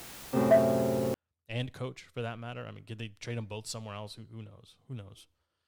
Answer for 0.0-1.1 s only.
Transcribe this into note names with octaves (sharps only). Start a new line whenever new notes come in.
F#2 A2 C3
E5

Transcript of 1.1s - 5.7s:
and coach for that matter? I mean, could they trade them both somewhere else? Who, who knows? Who knows?